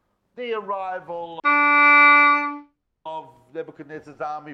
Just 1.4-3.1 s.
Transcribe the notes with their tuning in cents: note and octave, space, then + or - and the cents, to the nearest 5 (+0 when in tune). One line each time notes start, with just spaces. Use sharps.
D4 -15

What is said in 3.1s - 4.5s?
of Nebuchadnezzar's army